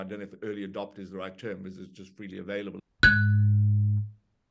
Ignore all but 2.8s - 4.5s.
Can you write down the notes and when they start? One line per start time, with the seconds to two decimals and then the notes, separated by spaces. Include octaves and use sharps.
3.03 G#2 F#6 G#6